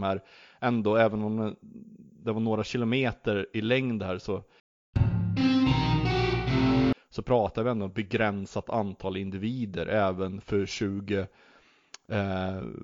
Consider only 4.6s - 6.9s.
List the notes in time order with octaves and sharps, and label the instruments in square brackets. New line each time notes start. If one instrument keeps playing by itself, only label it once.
[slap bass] G#2 F3
[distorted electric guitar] C4 C5 [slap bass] C#4
[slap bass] A#1 B2 [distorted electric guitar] D#3 A#5
[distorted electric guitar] F#4 G4
C3 A3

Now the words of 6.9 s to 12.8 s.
så pratar vi ändå om begränsat antal individer även för 20 eh,